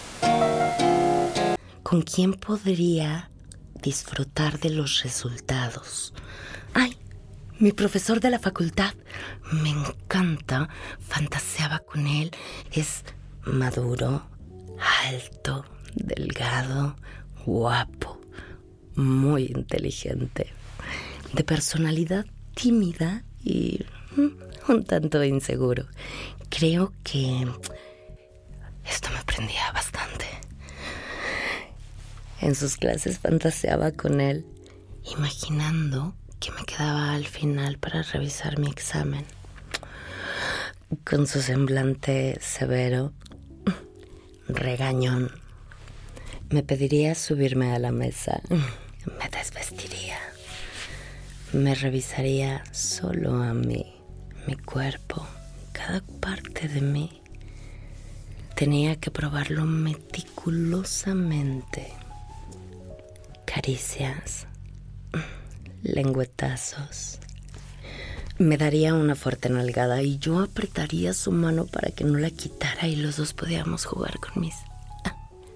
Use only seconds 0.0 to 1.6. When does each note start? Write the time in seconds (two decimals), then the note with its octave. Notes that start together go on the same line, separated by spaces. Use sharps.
0.22 F#2 D#3 F#3 A#3 D#4 F5
0.41 E5
0.60 F5
0.79 C#3 F3 G#3 B3 D4
1.35 D3 F3 G#3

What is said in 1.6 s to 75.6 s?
¿Con quién podría disfrutar de los resultados? ¡Ay! Mi profesor de la facultad. Me encanta. Fantaseaba con él. Es maduro, alto, delgado, guapo, muy inteligente, de personalidad tímida y mm, un tanto inseguro. Creo que esto me prendía bastante. En sus clases fantaseaba con él, imaginando que me quedaba al final para revisar mi examen. Con su semblante severo, regañón, me pediría subirme a la mesa, me desvestiría me revisaría solo a mí, mi cuerpo, cada parte de mí. Tenía que probarlo meticulosamente. Caricias, lengüetazos. Me daría una fuerte nalgada y yo apretaría su mano para que no la quitara y los dos podíamos jugar con mis ah,